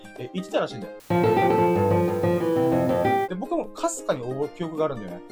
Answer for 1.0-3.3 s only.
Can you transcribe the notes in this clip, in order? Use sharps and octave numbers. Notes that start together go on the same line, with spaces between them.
F3
F3 A4
F3 G4
A4
F3
G2
F3
G2
F3
E3
C3
F2
F2
G4